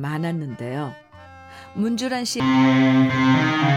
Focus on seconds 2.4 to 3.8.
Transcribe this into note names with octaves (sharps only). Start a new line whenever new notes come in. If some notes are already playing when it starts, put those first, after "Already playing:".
Already playing: C3
C3
D#3
C#3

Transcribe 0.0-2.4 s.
많았는데요. 문주란 씨